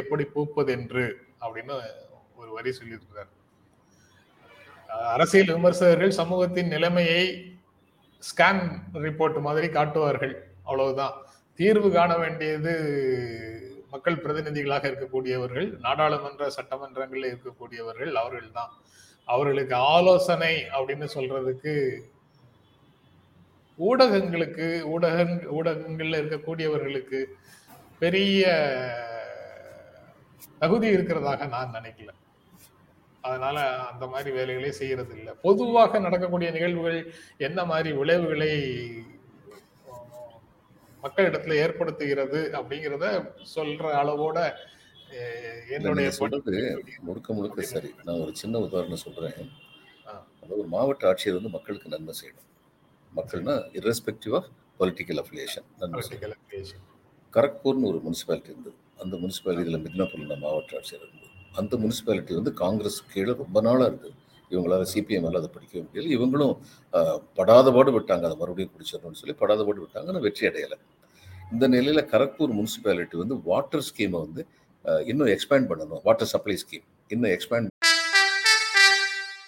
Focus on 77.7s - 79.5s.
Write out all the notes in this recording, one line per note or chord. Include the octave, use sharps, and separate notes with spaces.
E4
G4
A4
G4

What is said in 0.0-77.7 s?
எப்படி பூப்பதென்று? அப்படின்னு ஒரு வரி சொல்லியிருக்கிறார். அரசியல் விமர்சகர்கள் சமூகத்தின் நிலைமையை ஸ்கேன் ரிப்போர்ட் மாதிரி காட்டுவார்கள். அவ்வளவுதான். தீர்வு காண வேண்டியது மக்கள் பிரதிநிதிகளாக இருக்கக்கூடியவர்கள் நாடாளுமன்ற சட்டமன்றங்களில் இருக்கக்கூடியவர்கள் அவர்கள்தான். அவர்களுக்கு ஆலோசனை அப்படின்னு சொல்றதுக்கு ஊடகங்களுக்கு ஊடக ஊடகங்கள்ல இருக்கக்கூடியவர்களுக்கு பெரிய தகுதி இருக்கிறதாக நான் நினைக்கல. அதனால அந்த மாதிரி வேலைகளே செய்யறது இல்லை பொதுவாக நடக்கக்கூடிய நிகழ்வுகள் என்ன மாதிரி விளைவுகளை மக்களிடத்துல ஏற்படுத்துகிறது அப்படிங்கிறத சொல்ற அளவோட என்னுடைய சொல்றது முழுக்க முழுக்க சரி. நான் ஒரு சின்ன உதாரணம் சொல்றேன். ஒரு மாவட்ட ஆட்சியர் வந்து மக்களுக்கு நன்மை செய்யணும். மக்கள்னா irrespective ஆஃப் பொலிட்டிக்கல் அஃபிலியேஷன். கரக்பூர்னு ஒரு முனிசிபாலிட்டி இருந்தது. அந்த முனிசிபாலிட்டியில் மித்னாபுரில் மாவட்ட ஆட்சியர் இருந்தது அந்த முனிசிபாலிட்டி வந்து காங்கிரஸ் கீழே ரொம்ப நாளாக இருக்குது இவங்களால் சிபிஎம் எல்லாம் அதை படிக்கவே முடியல. இவங்களும் படாதபாடு படாத பாடு விட்டாங்க. அதை மறுபடியும் குடிச்சிடணும்னு சொல்லி படாத பாடு விட்டாங்க. ஆனால் வெற்றி அடையலை. இந்த நிலையில் கரக்பூர் முனிசிபாலிட்டி வந்து வாட்டர் ஸ்கீமை வந்து இன்னும் எக்ஸ்பேண்ட் பண்ணணும். வாட்டர் சப்ளை ஸ்கீம் இன்னும் எக்ஸ்பேண்ட்